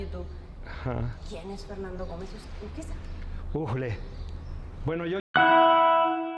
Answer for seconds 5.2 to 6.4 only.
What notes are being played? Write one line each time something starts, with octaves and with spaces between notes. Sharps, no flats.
E4 F#5 F#6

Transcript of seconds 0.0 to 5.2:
YouTube, ¿quién es Fernando Gómez Urquiza? Bueno, yo